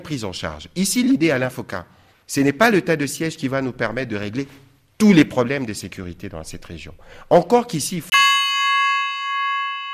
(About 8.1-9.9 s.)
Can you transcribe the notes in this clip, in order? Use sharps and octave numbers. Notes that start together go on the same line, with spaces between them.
C#6 G#6 C7 E7 F#7